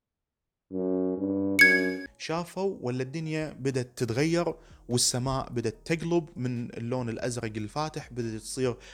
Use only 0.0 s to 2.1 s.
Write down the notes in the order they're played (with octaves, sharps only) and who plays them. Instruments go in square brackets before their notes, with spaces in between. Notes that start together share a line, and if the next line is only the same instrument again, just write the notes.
[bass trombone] F#2
G2
[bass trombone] F#2 [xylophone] G#6 C#7